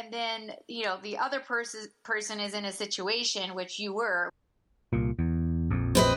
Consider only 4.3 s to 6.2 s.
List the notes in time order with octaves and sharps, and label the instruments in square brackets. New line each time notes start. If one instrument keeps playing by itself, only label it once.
[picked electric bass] C2 A#2
E2
A#1 F2
[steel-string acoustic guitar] C4 B4 D#5